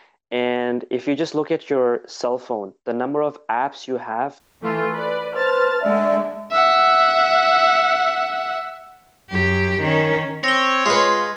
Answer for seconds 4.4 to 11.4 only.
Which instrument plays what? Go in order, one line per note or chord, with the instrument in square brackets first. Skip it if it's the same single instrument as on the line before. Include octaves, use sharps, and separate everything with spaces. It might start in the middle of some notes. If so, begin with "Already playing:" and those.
[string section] E3 A3 F4
B4 D5
[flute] B4 [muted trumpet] C5 [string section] A5 F6 A6
[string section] D3 G#3 A3 [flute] D5 [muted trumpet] E5
[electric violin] E5 F#5
[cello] F#2 G4
D#3 C#4
[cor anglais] C4 [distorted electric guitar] C#5 [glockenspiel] A#6 G7
[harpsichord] G#3 B4 [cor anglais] F4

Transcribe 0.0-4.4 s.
And if you just look at your cell phone, the number of apps you have,